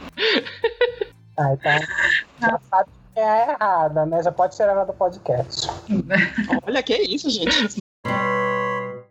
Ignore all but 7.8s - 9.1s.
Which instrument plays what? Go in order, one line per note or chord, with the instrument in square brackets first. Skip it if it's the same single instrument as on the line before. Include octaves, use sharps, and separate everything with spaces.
[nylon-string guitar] B2 G3 [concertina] C#5 B5 C6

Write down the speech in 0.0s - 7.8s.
Ah, então já sabe quem é errada, né? Já pode tirar ela do podcast. Olha, que isso, gente.